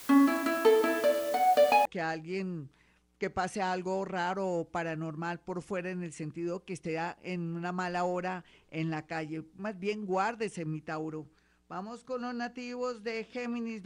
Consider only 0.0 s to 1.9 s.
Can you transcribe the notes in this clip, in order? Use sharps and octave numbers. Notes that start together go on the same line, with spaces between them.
C#4
E4
E4
A4
E4
D5
F#5
D5
G#5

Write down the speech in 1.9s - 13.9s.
que alguien que pase algo raro o paranormal por fuera en el sentido que esté en una mala hora en la calle. Más bien guárdese, mi Tauro. Vamos con los nativos de Géminis.